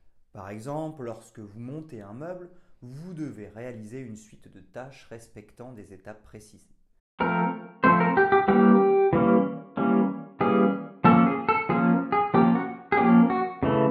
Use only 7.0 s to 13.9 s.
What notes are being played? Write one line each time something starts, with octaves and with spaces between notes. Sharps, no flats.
F3 A3 C4 A#4
F3 A3 C4 C5
A#4
G4
G4
E3 G3 A#3 C#4 G4
E3 G3 A#3 C#4
E3 G3 A#3 C#4
E3 G3 A#3 C#4 G#4
F3 A#3 C#4 A4
G#4
A4
F3 A#3 C#4 G#4
G#4
F3 A#3 C#4 G4
F#4
G#4
F3 A#3 C#4 G4
F#4
C#3 E3 A3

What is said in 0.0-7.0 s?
Par exemple, lorsque vous montez un meuble, vous devez réaliser une suite de tâches respectant des étapes précises.